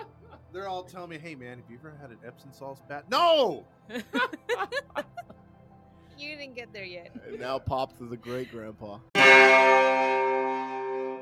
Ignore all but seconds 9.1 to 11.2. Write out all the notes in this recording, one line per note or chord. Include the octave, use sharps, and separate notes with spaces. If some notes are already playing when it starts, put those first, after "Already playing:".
C3 G3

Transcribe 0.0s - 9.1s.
They're all telling me, hey, man, have you ever had an Epsom salt bath? No! You didn't get there yet. And now Pops is a great grandpa.